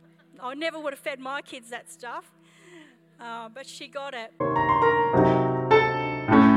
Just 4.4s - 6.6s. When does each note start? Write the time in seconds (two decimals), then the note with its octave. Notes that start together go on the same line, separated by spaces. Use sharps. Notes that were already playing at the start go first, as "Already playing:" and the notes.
Already playing: C3 D#3 A#3 C5 C#5 C6
4.56 A#5
4.69 C6
4.82 A#4 A#5
5.13 C3 F#3 C4 D#4
5.71 A4 A5
6.28 A2 A3 C#4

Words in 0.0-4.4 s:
I never would have fed my kids that stuff. Uh, but she got it.